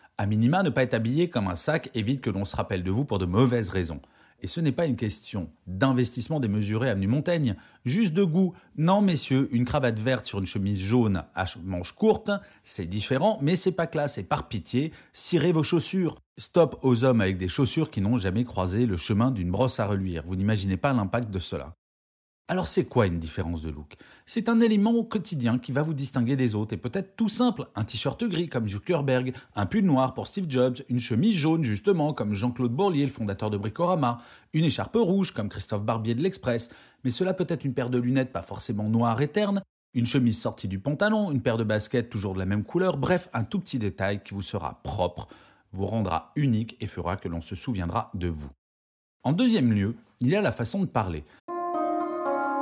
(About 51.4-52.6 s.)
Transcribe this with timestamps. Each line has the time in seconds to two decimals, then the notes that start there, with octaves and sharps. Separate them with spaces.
51.48 F4
51.74 D#4
52.00 F4
52.25 C#4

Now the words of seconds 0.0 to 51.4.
À minima, ne pas être habillé comme un sac évite que l'on se rappelle de vous pour de mauvaises raisons. Et ce n'est pas une question d'investissement démesuré avenue Montaigne, juste de goût. Non, messieurs, une cravate verte sur une chemise jaune à manches courtes, c'est différent, mais c'est pas classe. Et par pitié, cirez vos chaussures. Stop aux hommes avec des chaussures qui n'ont jamais croisé le chemin d'une brosse à reluire. Vous n'imaginez pas l'impact de cela. Alors c'est quoi une différence de look? C'est un élément au quotidien qui va vous distinguer des autres et peut-être tout simple, un t-shirt gris comme Zuckerberg, un pull noir pour Steve Jobs, une chemise jaune justement comme Jean-Claude Bourlier, le fondateur de Bricorama, une écharpe rouge comme Christophe Barbier de l'Express, mais cela peut être une paire de lunettes pas forcément noires et ternes, une chemise sortie du pantalon, une paire de baskets toujours de la même couleur, bref, un tout petit détail qui vous sera propre, vous rendra unique et fera que l'on se souviendra de vous. En deuxième lieu, il y a la façon de parler.